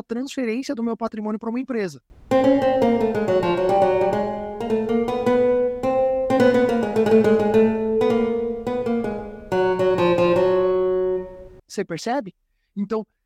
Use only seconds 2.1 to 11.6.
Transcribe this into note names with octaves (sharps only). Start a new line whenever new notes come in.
C4
C#4
C4
A#3
A3
G#3
F#3
F3
F#3
G3
F#3
G3
G#3
A#3
A3
A#3
B3
B3
C4
C4
B3
B3
A#3
G#3
A3
G#3
A3
G#3
G#3
A3
B3
A#3
B3
A#3
G#3
F#3
F#3
F3
F3
F#3